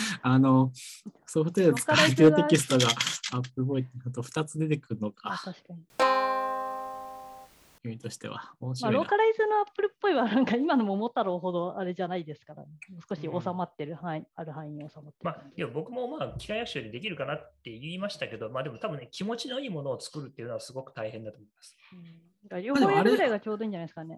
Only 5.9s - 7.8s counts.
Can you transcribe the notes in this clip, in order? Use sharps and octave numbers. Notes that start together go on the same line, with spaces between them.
G#3 C4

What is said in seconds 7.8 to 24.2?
意味としては。面まあ、白いな。ローカライズのアップルっぽいは、なんか今の桃太郎ほどあれじゃないですから、ね、もう少し収まってる範囲、ある範囲に収まってるまあ、いや僕もまあ機械学習でできるかなって言いましたけど、まあでも多分ね、気持ちのいいものを作るっていうのはすごく大変だと思います。うんだから両方やるぐらいがちょうどいいんじゃないですかね。